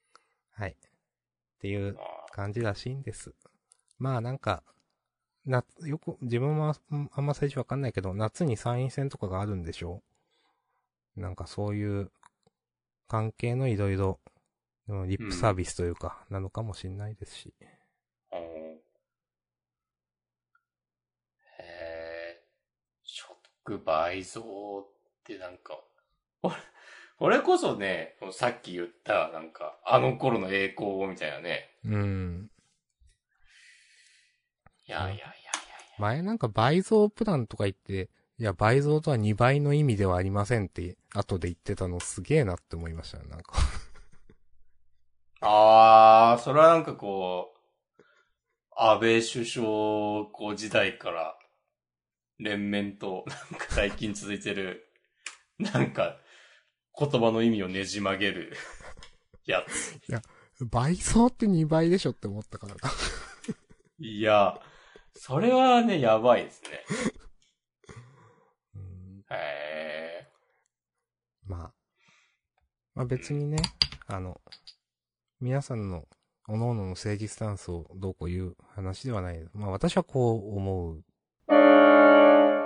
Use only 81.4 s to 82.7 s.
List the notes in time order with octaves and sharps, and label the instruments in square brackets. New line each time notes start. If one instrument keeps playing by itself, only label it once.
[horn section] G#3 D4 D#4 C#5 F5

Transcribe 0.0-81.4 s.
はい。っていうまあ感じらしいんです。まあなんか、な、よく、自分はうんあんま最初わかんないけど、夏に参院選とかがあるんでしょうなんかそういう関係のいろいろ、うんリップサービスというか、なのかもしんないですし。うんへえ。所得倍増ってなんか、俺、俺こそね、さっき言った、なんか、あの頃の栄光みたいなね。うん。いやいやいやいやいや。前なんか倍増プランとか言って、いや、倍増とは2倍の意味ではありませんって、後で言ってたのすげえなって思いましたね、なんか。あー、それはなんかこう、安倍首相こう時代から、連綿と、なんか最近続いてる、なんか、言葉の意味をねじ曲げる、やつ。倍増って2倍でしょって思ったからな。いや、それはね、やばいですね。うんへまあ。まあ別にね、あの、皆さんの、各々の政治スタンスをどうこう言う話ではない。まあ私はこう思う